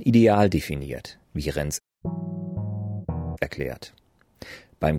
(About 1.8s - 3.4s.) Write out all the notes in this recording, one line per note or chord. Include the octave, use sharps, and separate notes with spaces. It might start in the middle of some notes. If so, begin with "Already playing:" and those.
G#2 E3 F#3
G#2
E2 B2 D#3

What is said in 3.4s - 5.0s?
erklärt. Beim